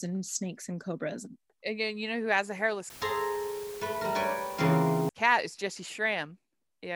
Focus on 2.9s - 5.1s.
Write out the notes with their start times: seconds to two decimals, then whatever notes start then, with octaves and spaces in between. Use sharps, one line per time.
3.01 G#4 A4 C5 A#5
3.81 A3 B4
4.01 G3 A#4
4.15 B4 C#5 D5 G5 G#5
4.58 C#3 E3 A#3 C4 F4